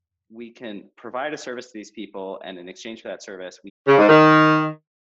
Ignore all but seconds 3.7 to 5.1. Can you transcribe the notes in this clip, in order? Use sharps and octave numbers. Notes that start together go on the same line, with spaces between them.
C#3
G#2
D#3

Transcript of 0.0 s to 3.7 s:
we can provide a service to these people, and in exchange for that service, we